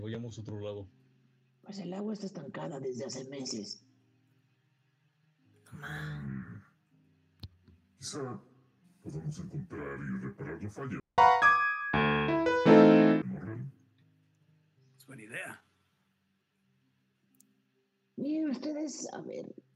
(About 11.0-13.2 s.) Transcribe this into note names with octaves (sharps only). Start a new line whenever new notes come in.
B4 F5 F#5 A#5 B5 C#6
D6 D#6 G#6
D2
E4
B4
E3 A3 C4 D#4 F4 A4